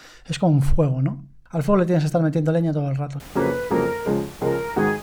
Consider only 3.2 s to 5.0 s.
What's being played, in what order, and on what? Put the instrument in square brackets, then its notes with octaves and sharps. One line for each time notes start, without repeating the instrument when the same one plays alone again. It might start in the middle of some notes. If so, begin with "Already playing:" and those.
[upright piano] F2 C#3 F#3 A#3 [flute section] B4
[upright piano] F2 C#3 F#3 A#3 [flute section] A#4
[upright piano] C#2 C#3 F3 G#3
[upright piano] C#2 C#3 F3 G#3 [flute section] A#4
[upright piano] G#2 D#3 G#3 D#4 F#4 [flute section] G#4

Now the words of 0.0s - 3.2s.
Es como un fuego, ¿no? Al fuego le tienes que estar metiendo leña todo el rato.